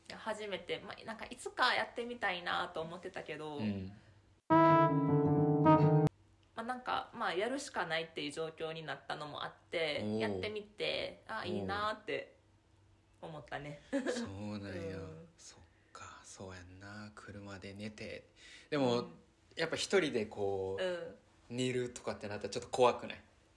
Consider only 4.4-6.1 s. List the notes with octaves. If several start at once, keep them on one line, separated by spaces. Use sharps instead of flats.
D#3 E4
D3
C#3
D3
D3
D#3
D#3 D#4
D3
D#3